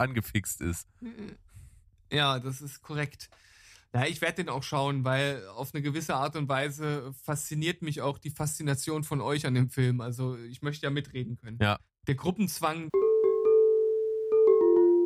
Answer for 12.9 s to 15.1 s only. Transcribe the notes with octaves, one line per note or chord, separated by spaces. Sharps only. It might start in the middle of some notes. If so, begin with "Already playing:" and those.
G4
A4
G4
A4
A4
G4
F4
F4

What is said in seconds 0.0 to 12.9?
angefixt ist. Ja, das ist korrekt. Ja, ich werde den auch schauen, weil auf eine gewisse Art und Weise fasziniert mich auch die Faszination von euch an dem Film. Also ich möchte ja mitreden können. Ja. Der Gruppenzwang,